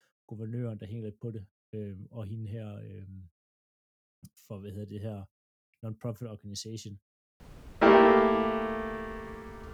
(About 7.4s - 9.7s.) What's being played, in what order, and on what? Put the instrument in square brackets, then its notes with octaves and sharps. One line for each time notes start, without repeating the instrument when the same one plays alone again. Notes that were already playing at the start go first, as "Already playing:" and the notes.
[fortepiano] A3 A#3 E4 G4